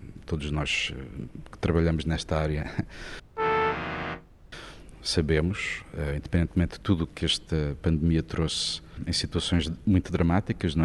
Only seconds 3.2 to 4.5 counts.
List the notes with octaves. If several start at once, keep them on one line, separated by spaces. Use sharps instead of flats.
E2 C3 D#3 F#3 A#3 A4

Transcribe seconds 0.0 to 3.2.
todos nós que trabalhamos nesta área